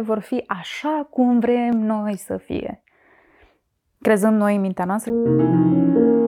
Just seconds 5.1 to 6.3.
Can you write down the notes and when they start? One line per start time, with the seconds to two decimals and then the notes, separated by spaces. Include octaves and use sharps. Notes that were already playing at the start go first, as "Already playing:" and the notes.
Already playing: A#3
5.25 C3 D#3
5.39 E3
5.49 D#3 F3
5.72 C#4
5.96 A#3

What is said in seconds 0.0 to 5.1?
vor fi așa cum vrem noi să fie. Crezând noi în mintea noastră